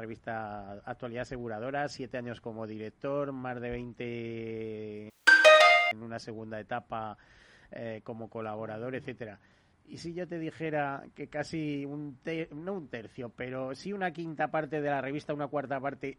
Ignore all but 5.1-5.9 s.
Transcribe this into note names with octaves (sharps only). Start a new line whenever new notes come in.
G6
D#5
F5